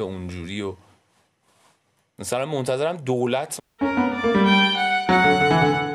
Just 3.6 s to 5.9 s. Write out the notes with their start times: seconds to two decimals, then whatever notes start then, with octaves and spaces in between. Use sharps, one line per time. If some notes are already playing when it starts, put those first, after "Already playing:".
3.81 C#4 A#4
3.97 B3
4.14 D5
4.24 A#3
4.34 G3
4.45 G5
4.77 F#5
5.09 F#3 F#5
5.24 D3
5.40 D3
5.51 E3
5.61 D3